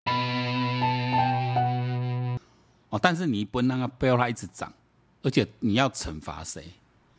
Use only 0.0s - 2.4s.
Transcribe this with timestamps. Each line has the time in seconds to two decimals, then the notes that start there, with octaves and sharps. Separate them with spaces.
0.07 B2 B5
0.81 A5
1.13 A5
1.18 G5
1.56 F#5